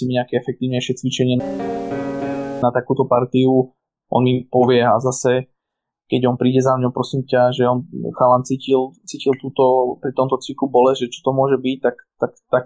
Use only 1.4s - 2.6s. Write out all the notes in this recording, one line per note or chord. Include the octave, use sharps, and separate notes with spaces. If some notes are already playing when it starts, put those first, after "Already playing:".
Already playing: C#3 G3 C#4
A#3
C#3
C#3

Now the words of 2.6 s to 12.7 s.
na takúto partiu, on mi povie a zase keď on príde za mňou, prosím ťa, že on chalan cítil, cítil túto, pri tomto cviku bole, že čo to môže byť, tak, tak, tak